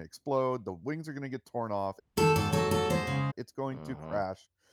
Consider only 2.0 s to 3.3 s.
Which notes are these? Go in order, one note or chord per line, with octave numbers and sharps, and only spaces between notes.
D#3 A4
G#2 A4
F#3 A4
G#2 A4
G#3 C5
C#3